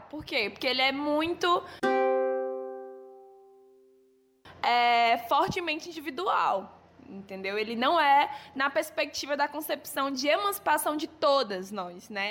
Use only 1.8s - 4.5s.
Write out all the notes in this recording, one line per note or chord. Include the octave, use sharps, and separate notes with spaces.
C4 G4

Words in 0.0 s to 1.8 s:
Por quê? Porque ele é muito